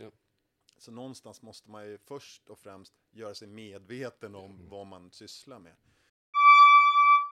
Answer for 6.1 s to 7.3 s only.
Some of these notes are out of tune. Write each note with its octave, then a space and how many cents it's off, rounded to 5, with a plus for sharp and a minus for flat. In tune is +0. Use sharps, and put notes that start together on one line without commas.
D6 -25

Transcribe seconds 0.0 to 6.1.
Ja. Så någonstans måste man ju först och främst göra sig medveten om Mm. vad man sysslar med.